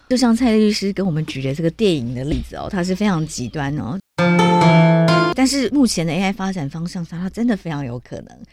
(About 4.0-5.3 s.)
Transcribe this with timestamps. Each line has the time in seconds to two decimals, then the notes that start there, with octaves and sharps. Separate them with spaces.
4.18 F3
4.39 A4
4.61 E3
5.08 F4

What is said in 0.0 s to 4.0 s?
就像蔡律师跟我们举的这个电影的例子哦，它是非常极端哦。